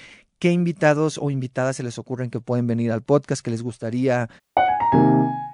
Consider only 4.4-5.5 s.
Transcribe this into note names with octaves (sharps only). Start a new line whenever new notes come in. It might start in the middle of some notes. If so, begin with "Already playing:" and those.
F#5
G#5
A#5
C3 D#3 A#3 G#5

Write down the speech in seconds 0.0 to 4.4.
qué invitados o invitadas se les ocurren que pueden venir al podcast que les gustaría